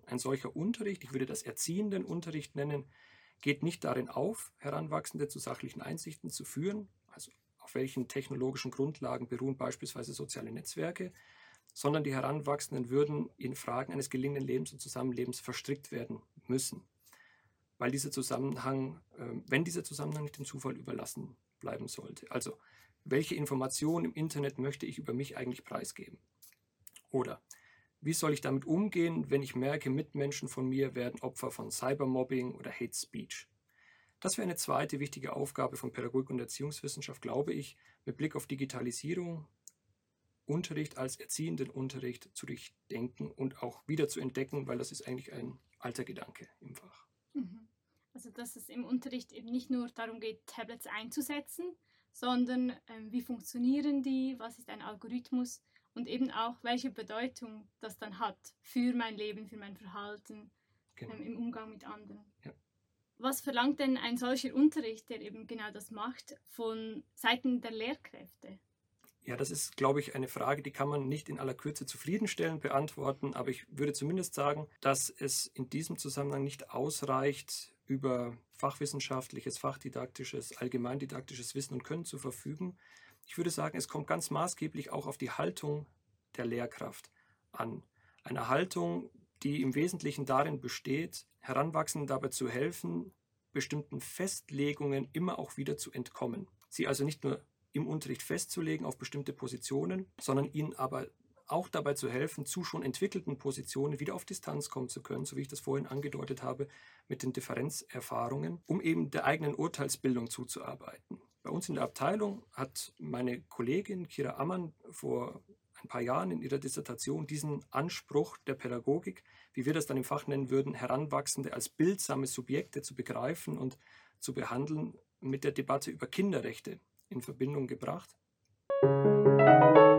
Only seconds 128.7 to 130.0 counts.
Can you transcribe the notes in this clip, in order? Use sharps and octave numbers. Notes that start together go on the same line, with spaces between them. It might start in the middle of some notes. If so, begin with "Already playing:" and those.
Already playing: C#5
C#3
G#3
C#3
E5
D#3 D#5 F#5
B4 D#5
D#3
A4 C#5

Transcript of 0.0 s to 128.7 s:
Ein solcher Unterricht, ich würde das erziehenden Unterricht nennen, geht nicht darin auf, Heranwachsende zu sachlichen Einsichten zu führen, also auf welchen technologischen Grundlagen beruhen beispielsweise soziale Netzwerke, sondern die Heranwachsenden würden in Fragen eines gelingenden Lebens und Zusammenlebens verstrickt werden müssen weil dieser Zusammenhang, ähm, wenn dieser Zusammenhang nicht dem Zufall überlassen bleiben sollte. Also, welche Informationen im Internet möchte ich über mich eigentlich preisgeben? Oder wie soll ich damit umgehen, wenn ich merke, Mitmenschen von mir werden Opfer von Cybermobbing oder Hate Speech? Das wäre eine zweite wichtige Aufgabe von Pädagogik und Erziehungswissenschaft, glaube ich, mit Blick auf Digitalisierung, Unterricht als erziehenden Unterricht zu durchdenken und auch wieder zu entdecken, weil das ist eigentlich ein alter Gedanke im Fach. Mhm. Also dass es im Unterricht eben nicht nur darum geht, Tablets einzusetzen, sondern ähm, wie funktionieren die, was ist ein Algorithmus und eben auch, welche Bedeutung das dann hat für mein Leben, für mein Verhalten genau. ähm, im Umgang mit anderen. Ja. Was verlangt denn ein solcher Unterricht, der eben genau das macht, von Seiten der Lehrkräfte? Ja, das ist, glaube ich, eine Frage, die kann man nicht in aller Kürze zufriedenstellend beantworten, aber ich würde zumindest sagen, dass es in diesem Zusammenhang nicht ausreicht, über fachwissenschaftliches, fachdidaktisches, allgemeindidaktisches Wissen und Können zu verfügen. Ich würde sagen, es kommt ganz maßgeblich auch auf die Haltung der Lehrkraft an. Eine Haltung, die im Wesentlichen darin besteht, Heranwachsenden dabei zu helfen, bestimmten Festlegungen immer auch wieder zu entkommen. Sie also nicht nur im Unterricht festzulegen auf bestimmte Positionen, sondern ihnen aber auch dabei zu helfen, zu schon entwickelten Positionen wieder auf Distanz kommen zu können, so wie ich das vorhin angedeutet habe, mit den Differenzerfahrungen, um eben der eigenen Urteilsbildung zuzuarbeiten. Bei uns in der Abteilung hat meine Kollegin Kira Ammann vor ein paar Jahren in ihrer Dissertation diesen Anspruch der Pädagogik, wie wir das dann im Fach nennen würden, Heranwachsende als bildsame Subjekte zu begreifen und zu behandeln, mit der Debatte über Kinderrechte in Verbindung gebracht